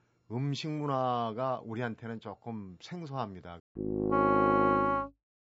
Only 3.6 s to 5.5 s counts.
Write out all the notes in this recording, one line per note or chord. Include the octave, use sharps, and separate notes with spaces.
G#1
C#4